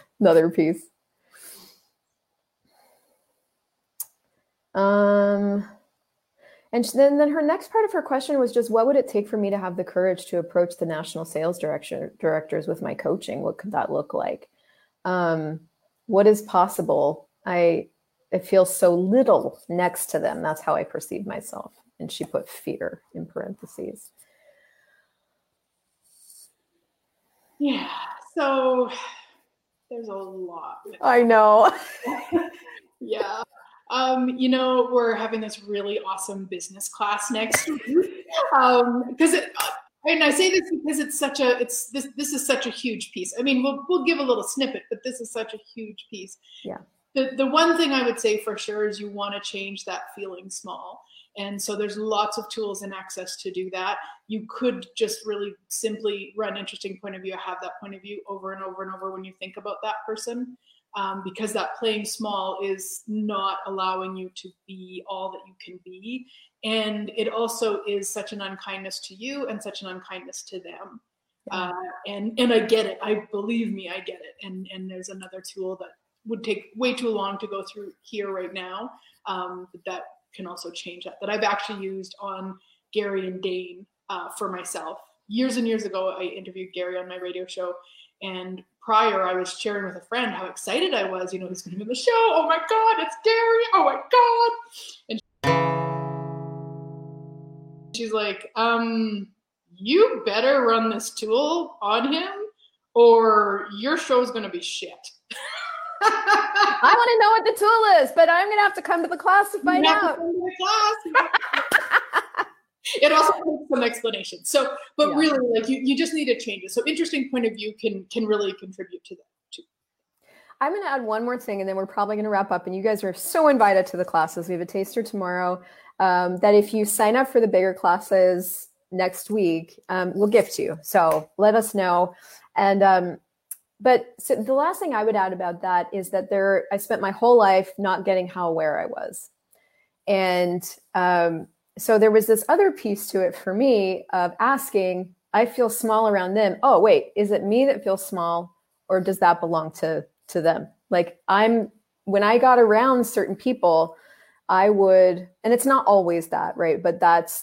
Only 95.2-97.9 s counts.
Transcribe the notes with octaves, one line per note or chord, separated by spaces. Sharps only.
C#3 E3